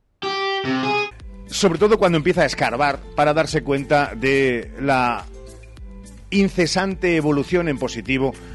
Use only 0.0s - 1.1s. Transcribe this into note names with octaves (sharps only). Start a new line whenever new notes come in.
G4
C3
G#4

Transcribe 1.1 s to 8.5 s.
sobre todo cuando empieza a escarbar para darse cuenta de la incesante evolución en positivo